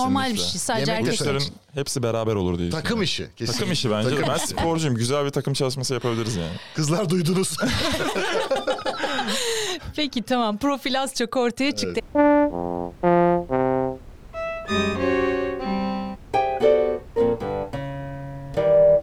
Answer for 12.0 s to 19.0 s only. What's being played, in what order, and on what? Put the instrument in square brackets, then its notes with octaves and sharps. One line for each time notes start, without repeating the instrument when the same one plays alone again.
[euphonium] D4
F2
F3
C3
[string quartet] E5
F#2 G3 G#3 G4 D#6 A6
C#4 F#4 G4 C5 C#5
G3 C4
[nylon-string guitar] G4 G#4 C5 E5 G5 G#5
B3 F#4 G4 A4 C5 D5
F2 A#2 C#3 C4 A#4
G2 D3
C#3
D#3 E3 G3 D5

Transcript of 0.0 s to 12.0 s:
normal bir şey. Sadece Yemek erkekler için. hepsi beraber olur diye Takım işi. Kesin. Takım işi bence. Takım ben sporcuyum. Güzel bir takım çalışması yapabiliriz yani. Kızlar duydunuz. Peki tamam. Profil az çok ortaya çıktı.